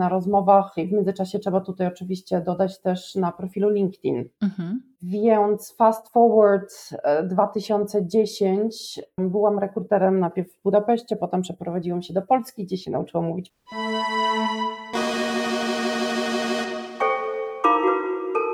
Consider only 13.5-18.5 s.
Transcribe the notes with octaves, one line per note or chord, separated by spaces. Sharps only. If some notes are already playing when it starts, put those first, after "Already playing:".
A3 B5
A#3 F#4 D#5
A4 C5 E5 G5 C#6
D#4 E4 A#4 F5 B5 D6
F#4 B4
A4 A#4 A5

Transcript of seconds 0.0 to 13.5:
na rozmowach i w międzyczasie trzeba tutaj oczywiście dodać też na profilu LinkedIn. Mhm. Więc fast forward 2010 e, byłam rekruterem najpierw w Budapeszcie, potem przeprowadziłam się do Polski, gdzie się nauczyłam mówić